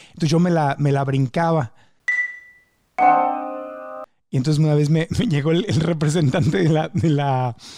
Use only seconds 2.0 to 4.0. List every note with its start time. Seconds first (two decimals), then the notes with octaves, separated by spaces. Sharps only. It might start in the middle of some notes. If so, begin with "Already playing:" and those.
2.08 B6
2.98 C4 D4 D#5 F#5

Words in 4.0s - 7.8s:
Y entonces una vez me, llegó el, representante de la, de, la,